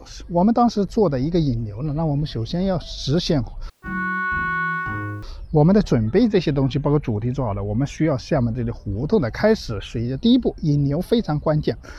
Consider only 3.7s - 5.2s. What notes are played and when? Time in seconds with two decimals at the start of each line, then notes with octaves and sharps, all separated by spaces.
3.84 F#3 E4 F#4
4.32 E3 B3
4.86 G#2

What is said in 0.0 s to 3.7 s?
我们当时做的一个引流呢，那我们首先要实现